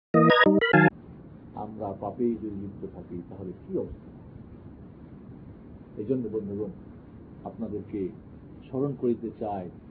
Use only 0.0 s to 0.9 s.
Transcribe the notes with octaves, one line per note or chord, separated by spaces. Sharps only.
E3 A#3 D#5
B4 D#5 A#5 G#6
G3 D#4
A#4 B5
D#3 F#3 F5 G#5 A5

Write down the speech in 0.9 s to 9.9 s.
আমরা পাপেই যদি লিপ্ত থাকি, তাহলে কি অবস্থা? এই জন্য বন্ধুগণ, আপনাদেরকে স্মরণ করিতে চাই,